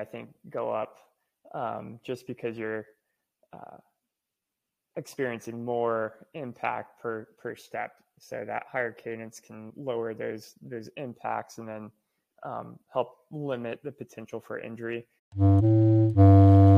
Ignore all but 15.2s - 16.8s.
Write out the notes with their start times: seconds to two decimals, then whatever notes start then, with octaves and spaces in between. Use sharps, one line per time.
15.35 G2
15.61 A2
16.14 G2